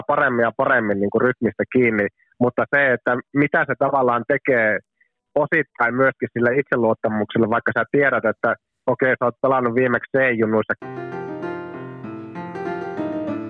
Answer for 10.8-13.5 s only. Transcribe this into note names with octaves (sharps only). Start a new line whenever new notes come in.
C3 G4
F4
F3 G4
D#4
F3 F4
C3
A2
F3
G4
F3 F4
G4
A2 D#4
D#4
A2 D4